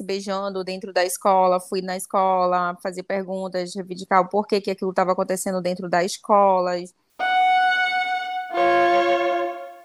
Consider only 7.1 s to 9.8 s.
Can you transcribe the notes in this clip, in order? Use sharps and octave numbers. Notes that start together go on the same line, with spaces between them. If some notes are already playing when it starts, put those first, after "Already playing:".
F#5
F4 C#5